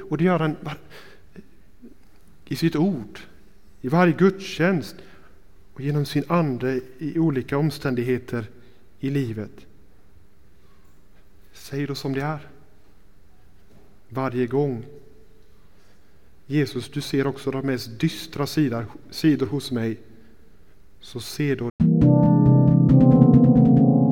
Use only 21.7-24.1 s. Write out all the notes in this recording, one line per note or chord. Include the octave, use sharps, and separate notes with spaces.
E3 G3 A#3
C3 D4
E3 G#3
C3
E3 G#3
C#3 C4
B3
E3 A3 A#3
A#3
C#3 B3
A#3
E3 A3
C4
D3 C#4